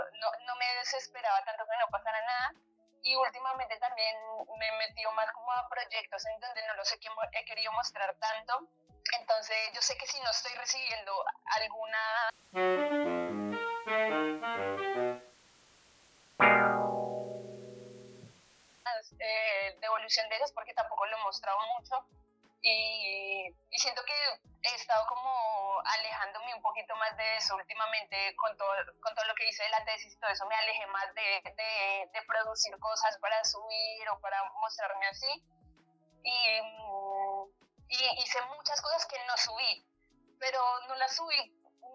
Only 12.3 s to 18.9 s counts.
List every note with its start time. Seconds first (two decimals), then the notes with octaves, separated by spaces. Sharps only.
12.55 F#3
12.75 D4
12.89 D4
13.05 F2
13.28 G#2
13.51 A#4
13.87 A3
14.09 D#3
14.42 A#3
14.56 G2
14.77 G4
14.93 B2
16.40 B2 G3 G#3 B3 A#4 F5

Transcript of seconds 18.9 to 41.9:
eh, devolución de esas, porque tampoco lo he mostrado mucho, y, siento que he estado como alejándome un poquito más de eso últimamente con todo, con todo lo que hice de la tesis y todo eso, me alejé más de, de, de producir cosas para subir o para mostrarme así. Y, y, hice muchas cosas que no subí, pero no las subí